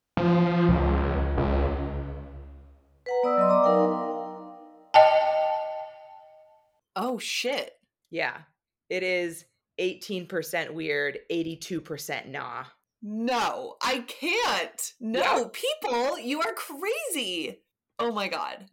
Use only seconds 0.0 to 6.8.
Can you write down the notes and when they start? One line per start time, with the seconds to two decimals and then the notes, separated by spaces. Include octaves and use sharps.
0.17 F3
0.69 C#2
1.38 C#2
3.06 B4 F#5 A#5
3.23 B3 D5 D#6 E6
3.37 F#3 D#5 C6
3.49 D5 A#5 D6
3.64 D#4 A#4 F5 G5
4.94 D#5 G5 A5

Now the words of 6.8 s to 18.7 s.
Oh shit. Yeah. It is 18% weird, 82% nah. No, I can't. No, Yeah. people, you are crazy. Oh my god.